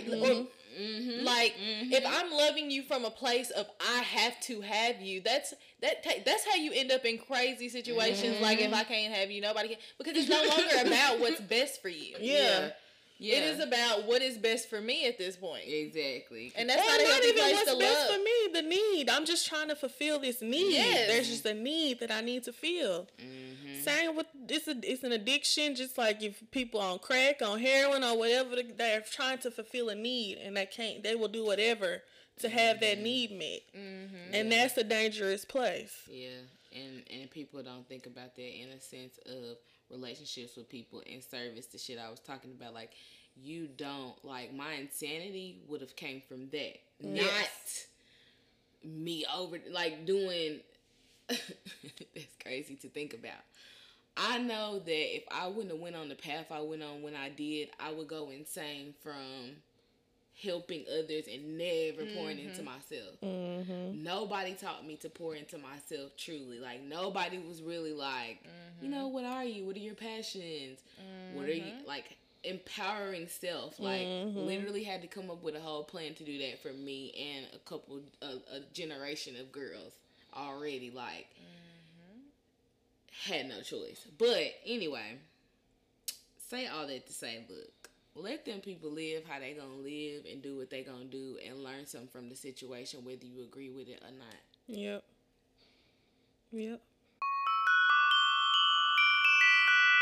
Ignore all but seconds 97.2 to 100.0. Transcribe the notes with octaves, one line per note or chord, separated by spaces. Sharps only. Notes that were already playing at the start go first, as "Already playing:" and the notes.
C#6
E6
F#6
D6
G7
F#7
D7
E7
B6
F#6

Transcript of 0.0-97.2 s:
Mm-hmm. or- Mhm. like mm-hmm. if I'm loving you from a place of I have to have you, that's that ta- that's how you end up in crazy situations. Like mm-hmm. if I can't have you, nobody can because it's no longer about what's best for you. Yeah. yeah, It is about what is best for me at this point. exactly. And that's not not even what's best for me. The need. I'm just trying to fulfill this need. Yes. There's just a need that I need to feel. Mm-hmm. Same with it's a, it's an addiction. Just like if people on crack, on heroin, or whatever, they- they're trying to fulfill a need and they can't. They will do whatever to have that need met, and that's a dangerous place. Yeah, and and people don't think about that in a sense of relationships with people and service. The shit I was talking about, like you don't like my insanity would have came from that, Yes. not me over like doing. that's crazy to think about. I know that if I wouldn't have went on the path I went on when I did, I would go insane from helping others and never pouring into mm-hmm. myself. Mm-hmm. Nobody taught me to pour into myself truly. Like nobody was really like, you know, mm-hmm. what are you? What are your passions? What are you like empowering self? Like literally had to come up with a whole plan to do that for me and a couple a, a generation of girls already like had no choice. But anyway, say all that to say, look, let them people live how they gonna live and do what they gonna do and learn something from the situation, whether you agree with it or not. Yep. Yep.